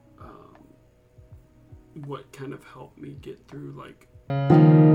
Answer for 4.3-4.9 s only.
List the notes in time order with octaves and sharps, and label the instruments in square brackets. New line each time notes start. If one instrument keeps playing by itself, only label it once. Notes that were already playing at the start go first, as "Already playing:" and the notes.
Already playing: [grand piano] C#3
[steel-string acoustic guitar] D#3 G3 A#3 D#4 [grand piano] F3